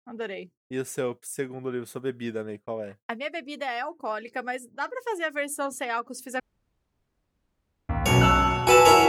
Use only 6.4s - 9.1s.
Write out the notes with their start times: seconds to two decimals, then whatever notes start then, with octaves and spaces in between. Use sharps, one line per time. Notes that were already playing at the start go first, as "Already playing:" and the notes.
7.89 D#2
8.06 B1 F#2 B2 C#5
8.21 A5 E6 F#6
8.67 F#4 B4 G#5 A5 E6
8.85 E4 A#4 C#5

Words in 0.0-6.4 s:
Adorei. E o seu segundo livro, sua bebida, May, qual é? A minha bebida é alcoólica, mas dá pra fazer a versão sem álcool se fizer